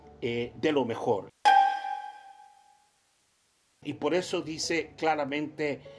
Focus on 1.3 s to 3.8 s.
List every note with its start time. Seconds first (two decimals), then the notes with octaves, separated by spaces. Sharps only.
1.45 G5 G#5